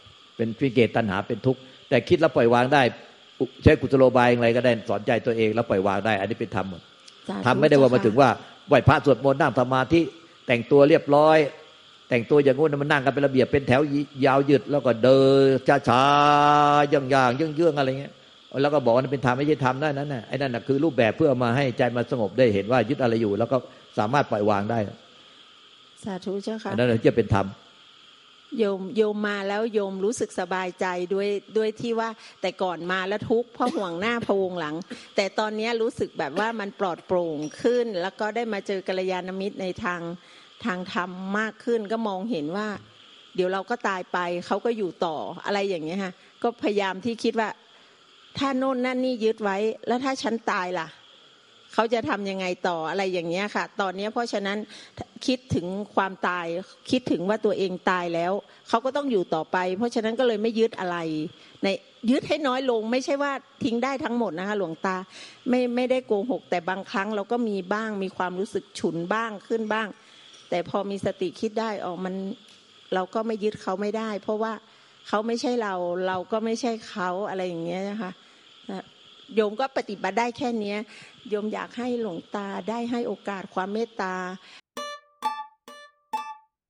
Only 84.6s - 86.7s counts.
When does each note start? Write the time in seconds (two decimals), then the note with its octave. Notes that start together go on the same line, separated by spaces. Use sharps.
84.77 D5
85.22 A5 D6
85.68 D5
86.13 A5 D6